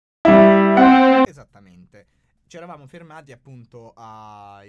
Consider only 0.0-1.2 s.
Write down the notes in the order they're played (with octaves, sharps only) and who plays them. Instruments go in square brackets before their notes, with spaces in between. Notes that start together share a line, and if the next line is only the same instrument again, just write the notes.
[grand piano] G3 E4
[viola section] C4 [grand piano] F#5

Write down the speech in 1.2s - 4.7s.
Esattamente. Ci eravamo fermati appunto ai